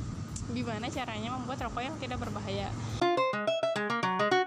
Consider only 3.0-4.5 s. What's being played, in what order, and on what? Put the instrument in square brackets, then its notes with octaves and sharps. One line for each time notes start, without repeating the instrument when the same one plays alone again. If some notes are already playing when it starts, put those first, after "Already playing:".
[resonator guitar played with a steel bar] F4
C5
G#3
E5
E5
G#3
A#3
F#3
G#3
F#4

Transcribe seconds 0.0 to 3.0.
gimana caranya membuat rokok yang tidak berbahaya?